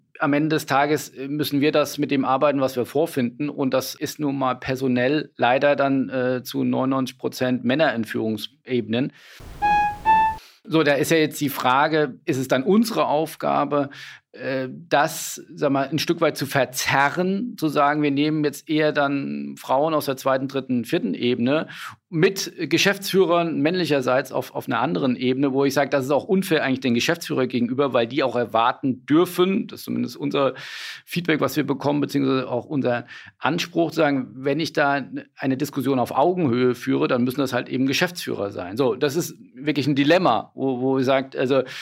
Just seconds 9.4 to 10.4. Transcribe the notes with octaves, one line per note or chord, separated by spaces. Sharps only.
G#5
A5